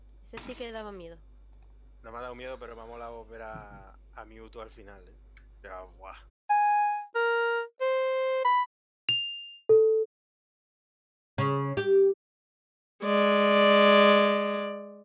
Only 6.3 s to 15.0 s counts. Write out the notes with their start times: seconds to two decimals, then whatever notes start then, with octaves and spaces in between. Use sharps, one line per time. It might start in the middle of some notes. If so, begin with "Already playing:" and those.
6.50 G#5
7.15 A#4
7.81 C5
8.45 B5
9.09 F7
9.69 A4
11.38 C#3
11.77 G4
13.04 G#3 D5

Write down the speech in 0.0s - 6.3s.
Ese sí que daba miedo. No me ha dado miedo, pero me ha molado ver a, a Mewtwo al final. ¿eh? O sea, buah.